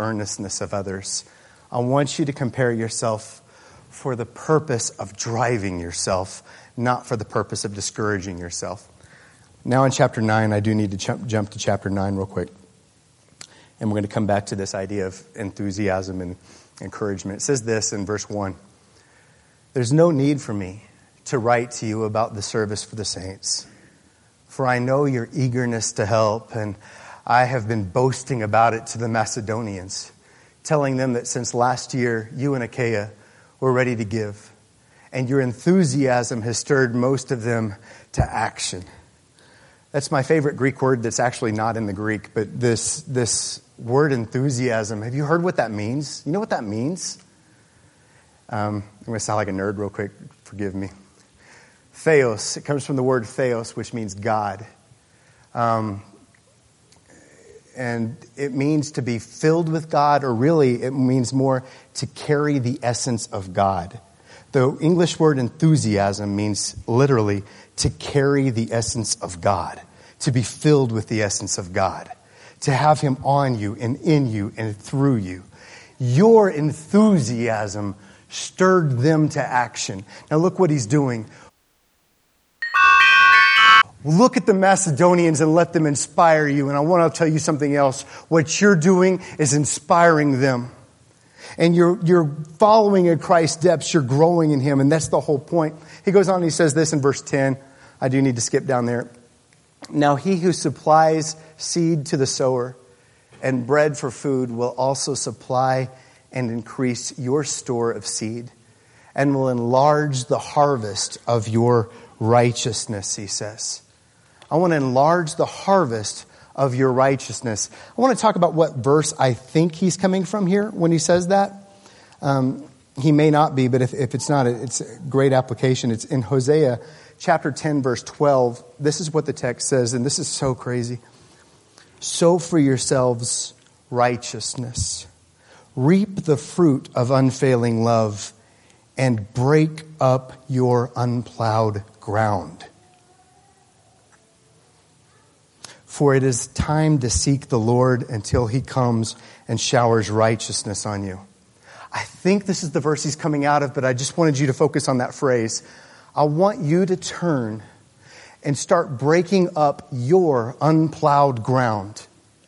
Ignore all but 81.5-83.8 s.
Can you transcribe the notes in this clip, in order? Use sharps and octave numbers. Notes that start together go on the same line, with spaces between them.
A#6
C#6 D6 F#6 G6 E7
G6 A#6 B6 D7 D#7 G7
A6 B6 C#7 E7
C#6 D6 E6 G6 F#7 G7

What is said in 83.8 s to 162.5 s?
Look at the Macedonians and let them inspire you. And I want to tell you something else. What you're doing is inspiring them. And you're, you're following in Christ's depths. You're growing in Him. And that's the whole point. He goes on and he says this in verse 10. I do need to skip down there. Now, he who supplies seed to the sower and bread for food will also supply and increase your store of seed and will enlarge the harvest of your righteousness, he says. I want to enlarge the harvest of your righteousness. I want to talk about what verse I think he's coming from here when he says that. Um, he may not be, but if, if it's not, it's a great application. It's in Hosea chapter 10, verse 12. This is what the text says, and this is so crazy. Sow for yourselves righteousness, reap the fruit of unfailing love, and break up your unplowed ground. For it is time to seek the Lord until he comes and showers righteousness on you. I think this is the verse he's coming out of, but I just wanted you to focus on that phrase. I want you to turn and start breaking up your unplowed ground.